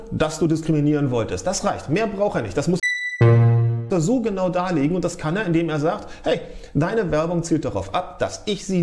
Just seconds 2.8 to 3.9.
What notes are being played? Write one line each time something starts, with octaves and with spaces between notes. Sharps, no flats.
B6
A#2